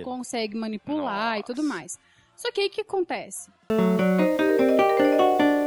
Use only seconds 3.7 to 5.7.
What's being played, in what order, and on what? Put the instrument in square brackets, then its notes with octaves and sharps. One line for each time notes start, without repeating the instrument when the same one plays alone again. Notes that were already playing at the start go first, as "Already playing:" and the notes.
Already playing: [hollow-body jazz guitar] A3
F#3
[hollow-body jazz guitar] F#3 [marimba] D5
[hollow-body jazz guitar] D#4 [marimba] C5
[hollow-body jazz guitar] D#4 [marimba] G4
[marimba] A#4
[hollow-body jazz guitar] C4 [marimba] D5
[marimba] D#5
[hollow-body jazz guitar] G4 [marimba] G5
[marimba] A#4
[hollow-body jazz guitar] D4 [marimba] C5
[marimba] D5
D#5
[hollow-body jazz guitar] F#4 [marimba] F#5
[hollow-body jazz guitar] D4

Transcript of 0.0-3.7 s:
Consegue manipular e tudo mais. Só que aí o que acontece?